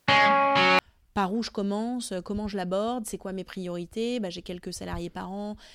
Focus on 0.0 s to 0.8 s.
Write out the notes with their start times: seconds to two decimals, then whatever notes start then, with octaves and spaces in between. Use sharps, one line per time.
0.09 G#3 C#4
0.57 F#3